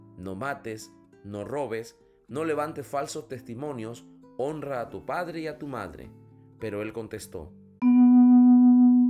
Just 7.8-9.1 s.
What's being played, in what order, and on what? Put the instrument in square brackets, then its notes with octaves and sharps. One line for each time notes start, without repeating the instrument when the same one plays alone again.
[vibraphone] B3